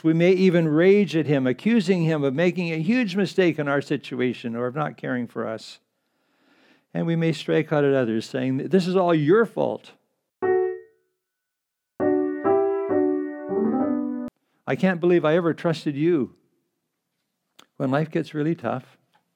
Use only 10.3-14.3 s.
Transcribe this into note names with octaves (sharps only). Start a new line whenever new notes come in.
F#4 A4
D4 F#4
E4 G4
D4 F#4
G3
A3
B3
C4
B3 D4